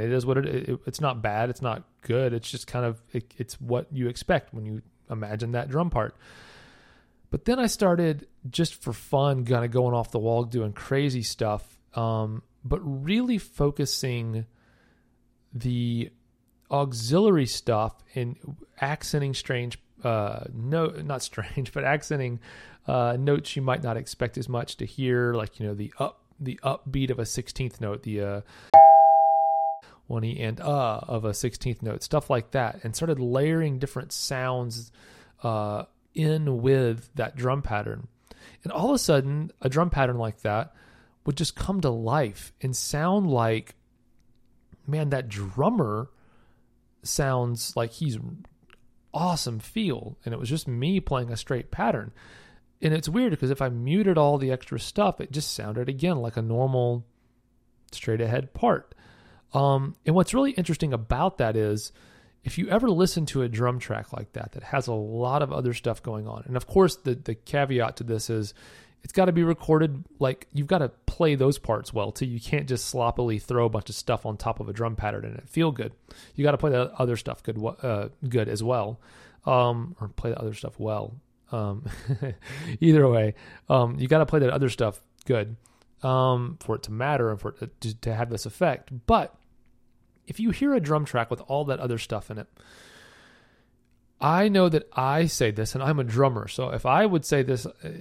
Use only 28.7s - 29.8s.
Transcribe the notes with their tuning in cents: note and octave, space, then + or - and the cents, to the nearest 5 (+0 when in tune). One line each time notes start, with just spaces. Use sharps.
E5 -20 G5 +40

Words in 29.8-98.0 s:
one E and uh of a 16th note, stuff like that, and started layering different sounds uh, in with that drum pattern. And all of a sudden, a drum pattern like that would just come to life and sound like, man, that drummer sounds like he's awesome feel. And it was just me playing a straight pattern. And it's weird because if I muted all the extra stuff, it just sounded again like a normal straight ahead part. Um, and what's really interesting about that is if you ever listen to a drum track like that that has a lot of other stuff going on, and of course the the caveat to this is it's got to be recorded like you've got to play those parts well too. You can't just sloppily throw a bunch of stuff on top of a drum pattern and it feel good. You got to play the other stuff good uh, good as well, um, or play the other stuff well. Um, either way, um, you got to play that other stuff good um, for it to matter and for it to, to have this effect. But if you hear a drum track with all that other stuff in it, I know that I say this, and I'm a drummer. So if I would say this, uh,